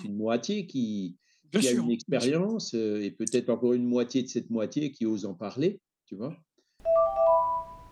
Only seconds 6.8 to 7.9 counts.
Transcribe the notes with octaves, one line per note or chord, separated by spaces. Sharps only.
E5
D6
G5
E5
B5